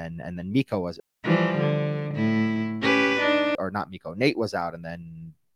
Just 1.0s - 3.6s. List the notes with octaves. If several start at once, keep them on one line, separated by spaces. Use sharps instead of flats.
E3 F3 G3
D3
A2 E4
C#4 G4 B4
D4 D#4